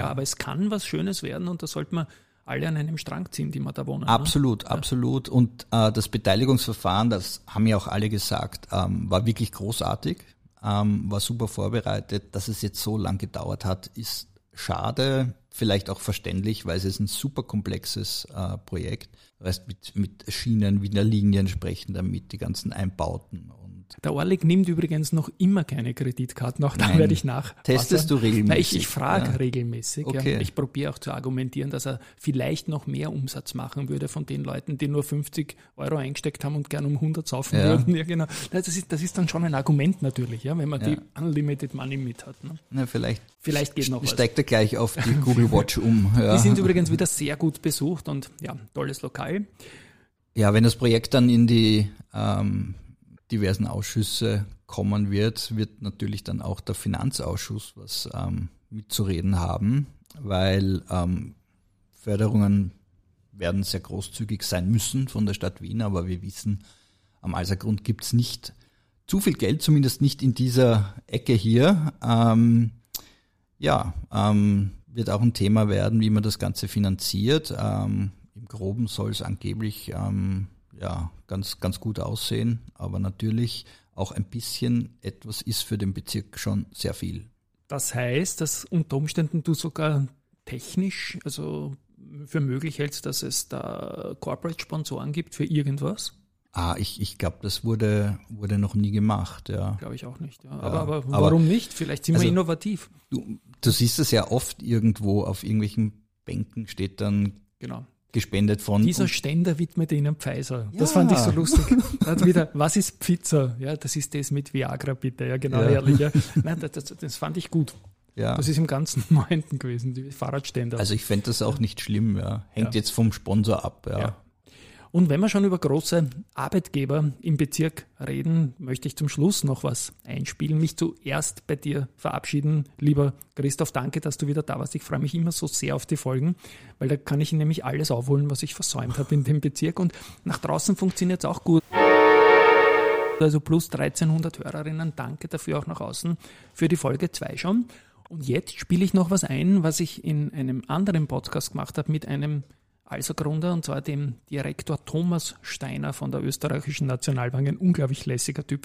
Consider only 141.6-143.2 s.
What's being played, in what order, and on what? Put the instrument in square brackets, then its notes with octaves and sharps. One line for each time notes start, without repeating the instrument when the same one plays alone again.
[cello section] D#4 F#4 A4 A#4 C#5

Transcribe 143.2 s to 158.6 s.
Also plus 1300 Hörerinnen. Danke dafür auch nach außen für die Folge 2 schon. Und jetzt spiele ich noch was ein, was ich in einem anderen Podcast gemacht habe mit einem Alsergründer, und zwar dem Direktor Thomas Steiner von der österreichischen Nationalbank, ein unglaublich lässiger Typ,